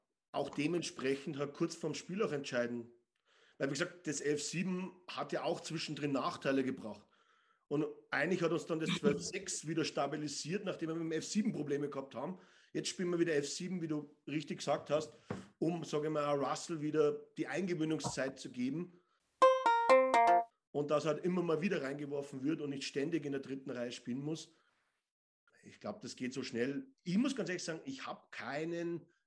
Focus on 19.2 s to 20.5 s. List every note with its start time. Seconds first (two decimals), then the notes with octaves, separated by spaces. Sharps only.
19.42 C5
19.66 A#4
19.89 C4
20.14 A#3
20.27 F3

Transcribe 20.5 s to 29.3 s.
und dass er halt immer mal wieder reingeworfen wird und nicht ständig in der dritten Reihe spielen muss. Ich glaube, das geht so schnell. Ich muss ganz ehrlich sagen, ich habe keinen